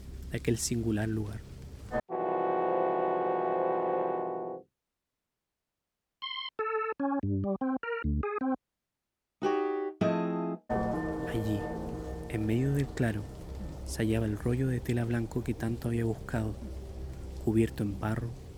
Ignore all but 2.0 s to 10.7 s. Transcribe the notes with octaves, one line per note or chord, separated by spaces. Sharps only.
C2 G#2 E3 F3 F#4
C6
A4
C#4
G2
G3
C4
A#4
D2
G#4
C4
D#4 F#4 G4 C#5
F3 A3 C4 E4 G#4 D#5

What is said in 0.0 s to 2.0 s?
de aquel singular lugar.